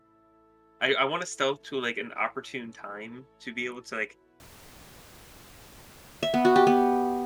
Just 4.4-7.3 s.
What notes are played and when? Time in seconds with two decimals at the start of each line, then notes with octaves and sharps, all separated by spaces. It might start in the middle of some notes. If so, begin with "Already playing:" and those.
6.23 E5
6.34 B3
6.45 F#4
6.56 G4
6.67 B3